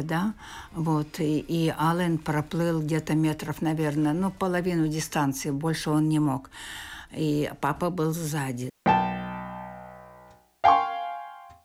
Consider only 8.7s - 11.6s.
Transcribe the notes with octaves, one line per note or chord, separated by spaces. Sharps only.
B1 G5 A5
F5 G5 G#5 C6 C#6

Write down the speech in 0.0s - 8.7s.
да, вот, и, и Аллен проплыл где-то метров, наверное, ну, половину дистанции, больше он не мог и папа был сзади,